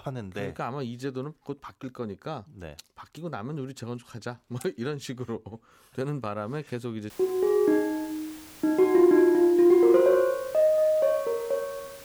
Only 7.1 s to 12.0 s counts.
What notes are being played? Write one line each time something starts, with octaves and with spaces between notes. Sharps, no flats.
F#4
G#4
D#4
D#4
F#4
F4
D#4
F4
F4
F#4
A#4
C5
C#5
D#5
D#5
C#5
A#4
C#5